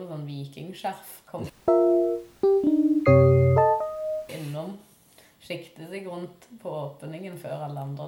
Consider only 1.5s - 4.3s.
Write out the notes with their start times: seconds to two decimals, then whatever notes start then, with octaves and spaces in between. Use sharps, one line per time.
1.68 F4 A#4 E5
2.43 G4
2.64 D4 D#4
3.06 F#2 C3 G4 C#5 D#6 C7
3.56 A4 D#5 A5
3.80 D#5